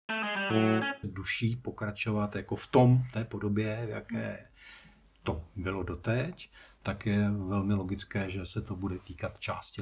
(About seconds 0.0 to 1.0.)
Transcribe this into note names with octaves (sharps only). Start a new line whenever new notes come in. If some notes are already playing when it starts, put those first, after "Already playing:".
A3
G#3
G3
A2 F#3
C#4